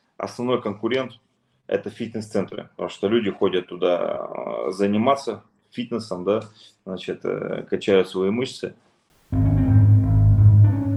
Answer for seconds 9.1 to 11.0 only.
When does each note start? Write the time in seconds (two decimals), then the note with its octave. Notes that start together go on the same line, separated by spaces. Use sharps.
9.32 G#1 C4
9.45 C#4
9.57 C4
9.67 G#2
10.03 G#1
10.37 G#2
10.64 D4
10.72 C#4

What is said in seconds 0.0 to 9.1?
основной конкурент– это фитнес-центры, потому что люди ходят туда э, заниматься фитнесом, да, значит, э, качают свои мышцы–